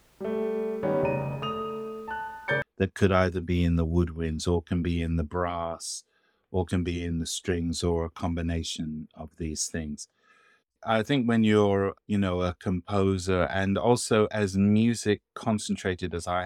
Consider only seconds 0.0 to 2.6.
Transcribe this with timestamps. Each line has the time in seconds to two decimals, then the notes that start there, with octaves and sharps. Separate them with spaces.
0.20 G3 A3
0.83 D#3 G3 B3 C#4
1.02 F1 C#3 D5 A#5 D#7
1.42 A3 D#6 F7
2.08 A5 F#6
2.48 C#3 A#4 D5 G6 A6 C#7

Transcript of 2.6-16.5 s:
that could either be in the woodwinds or can be in the brass or can be in the strings or a combination of these things. I think when you're, you know, a composer and also as music concentrated as I